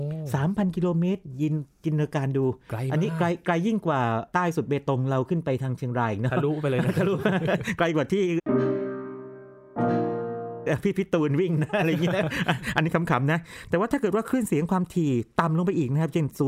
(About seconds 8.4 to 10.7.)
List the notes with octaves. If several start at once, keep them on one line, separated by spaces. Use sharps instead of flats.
C3 G3 D#4
A#2 F3 A#3 D#4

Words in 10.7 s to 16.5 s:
พี่พี่ตูนวิ่งนะอะไรอย่างนี้นะอันนี้ขำๆนะแต่ว่าถ้าเกิดว่าคลื่นเสียงความถี่ต่ำลงไปอีกนะครับเช่น